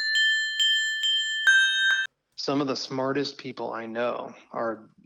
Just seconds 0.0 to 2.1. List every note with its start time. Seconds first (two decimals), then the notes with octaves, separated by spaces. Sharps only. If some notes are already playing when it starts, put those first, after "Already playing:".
Already playing: A6
0.15 G7
0.60 G7
1.03 G7
1.47 G6
1.91 G6